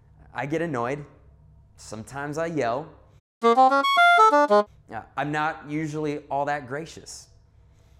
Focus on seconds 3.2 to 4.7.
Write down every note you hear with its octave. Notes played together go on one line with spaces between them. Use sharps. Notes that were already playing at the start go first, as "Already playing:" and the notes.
A#3
C4
C#4
C#6
F5
A4
D4
G#3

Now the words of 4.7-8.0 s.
Uh, I'm not usually all that gracious.